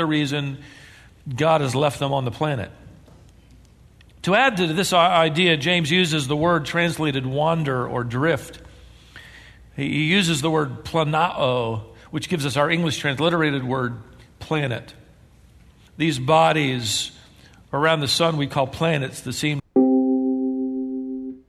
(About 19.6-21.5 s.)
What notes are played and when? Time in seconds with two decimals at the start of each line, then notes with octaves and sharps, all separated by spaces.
19.76 C4 G4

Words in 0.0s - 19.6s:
reason God has left them on the planet. To add to this idea, James uses the word translated wander or drift. He uses the word planao, which gives us our English transliterated word planet. These bodies around the sun we call planets that seem